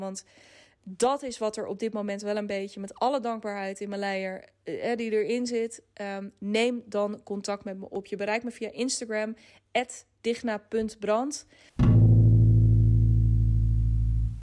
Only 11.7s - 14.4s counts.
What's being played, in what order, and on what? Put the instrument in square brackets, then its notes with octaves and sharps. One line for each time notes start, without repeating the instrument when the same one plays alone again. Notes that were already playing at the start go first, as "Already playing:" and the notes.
[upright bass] A1 B2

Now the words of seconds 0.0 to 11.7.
Want dat is wat er op dit moment wel een beetje met alle dankbaarheid in mijn leier eh, die erin zit. Um, neem dan contact met me op. Je bereikt me via Instagram digna.brand.